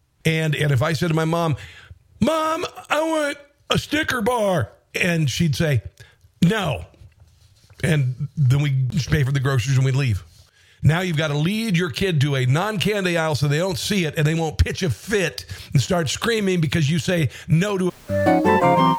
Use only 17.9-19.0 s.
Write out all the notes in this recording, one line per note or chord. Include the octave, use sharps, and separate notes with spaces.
G2 D5
F3 C#4 D#4 C#5 F#5
F#2 G3 A3 F#4 A4 C5 A5 B5
C#3 F3 D#4 C5 F5 A#5 D6
E3 F#3 C4 C6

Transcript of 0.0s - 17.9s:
And and if I said to my mom, "Mom, I want a sticker bar," and she'd say, "No," and then we pay for the groceries and we leave. Now you've got to lead your kid to a non-candy aisle so they don't see it and they won't pitch a fit and start screaming because you say no to